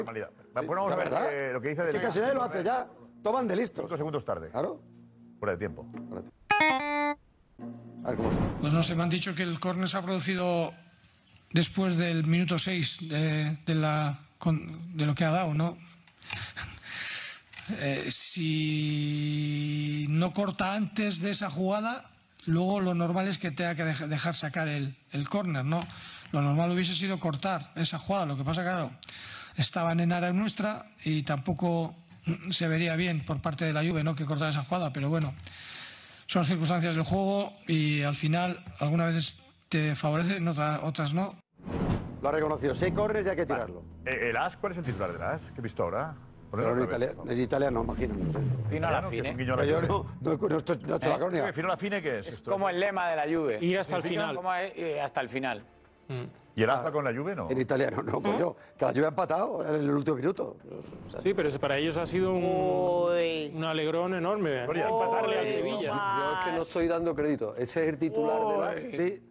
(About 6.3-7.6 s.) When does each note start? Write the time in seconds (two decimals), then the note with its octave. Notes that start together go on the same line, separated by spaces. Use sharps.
6.51 G#4
6.60 D#4
6.70 C4
6.80 D4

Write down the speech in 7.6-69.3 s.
A ver cómo Pues no sé, me han dicho que el córner se ha producido después del minuto 6 de, de la, con- de lo que ha dado, ¿no? Eh, si no corta antes de esa jugada, luego lo normal es que tenga que dej- dejar sacar el, el córner, ¿no? Lo normal hubiese sido cortar esa jugada. Lo que pasa, claro, estaban en área nuestra y tampoco se vería bien por parte de la Juve, ¿no? Que cortar esa jugada, pero bueno son circunstancias del juego y al final algunas veces te favorecen, otra- otras no. Lo ha reconocido. Seis corners y hay que tirarlo. Eh, ¿El AS? ¿Cuál es el titular del AS? ¿Qué he visto ahora? Pero en, Italia, en Italia no, imagino. No sé. Fino a la fine. la Pero yo no, no, no estoy- no he hecho la Eh, crónica. ¿Fino a la fine qué es? Es esto? como el lema de la Juve. Ir hasta el final. Eh, hasta el final. ¿Y el AS con la Juve no? En italiano, no, coño. Que la lluvia ha empatado en el último minuto. Sí, pero eso para ellos ha sido un, un alegrón enorme. Empatarle al Sevilla. Yo es que no estoy dando crédito. Ese es el titular del AS. Sí.